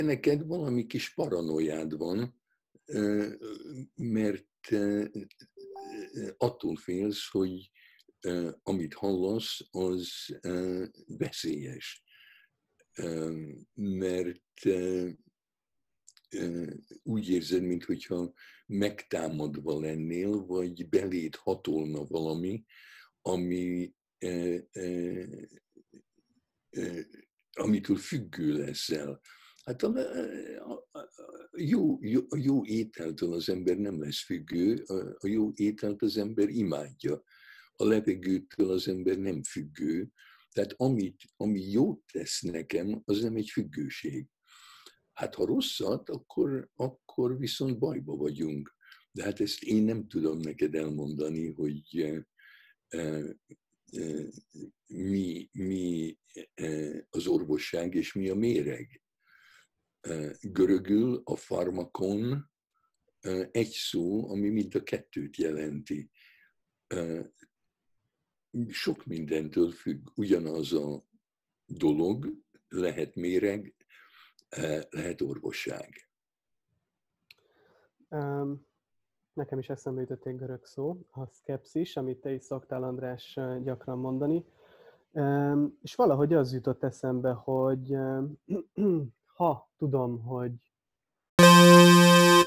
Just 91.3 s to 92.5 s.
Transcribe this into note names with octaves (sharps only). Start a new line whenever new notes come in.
F3 C5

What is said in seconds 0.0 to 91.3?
neked valami kis paranoiád van, mert attól félsz, hogy amit hallasz, az veszélyes. Mert úgy érzed, mintha megtámadva lennél, vagy beléd hatolna valami, ami amitől függő leszel. Hát a, a, a, jó, jó, a jó ételtől az ember nem lesz függő, a, a jó ételt az ember imádja. A levegőtől az ember nem függő. Tehát amit, ami jót tesz nekem, az nem egy függőség. Hát ha rosszat, akkor, akkor viszont bajba vagyunk. De hát ezt én nem tudom neked elmondani, hogy mi, mi az orvosság és mi a méreg. Görögül a farmakon egy szó, ami mind a kettőt jelenti. Sok mindentől függ. Ugyanaz a dolog, lehet méreg, lehet orvosság. Um, nekem is eszembe jutott egy görög szó, a szkepszis, amit te is szoktál, András, gyakran mondani. És valahogy az jutott eszembe, hogy ha tudom, hogy